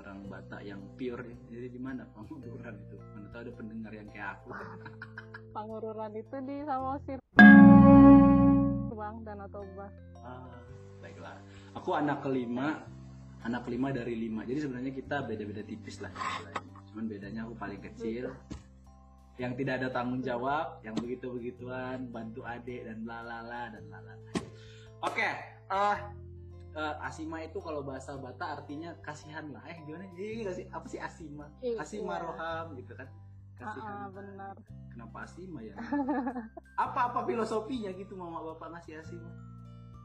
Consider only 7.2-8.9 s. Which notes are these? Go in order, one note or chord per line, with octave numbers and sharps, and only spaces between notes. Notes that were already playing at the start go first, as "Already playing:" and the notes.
B1 F#3 G#3 C#4